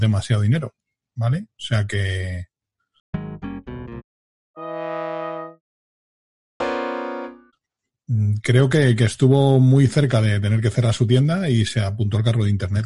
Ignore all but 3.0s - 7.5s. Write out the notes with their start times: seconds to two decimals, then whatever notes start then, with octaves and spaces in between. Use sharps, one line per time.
3.14 G#1 D#3 F#3 G#3
3.42 F#1 G3 A#3 C#4
3.67 D#1 C2 B2
3.88 C2 A#2
4.58 E3 D#5
6.60 B3 C#4 F4 A#4 C5 D5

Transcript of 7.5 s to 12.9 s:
mm, creo que, estuvo muy cerca de tener que cerrar su tienda y se apuntó al carro de internet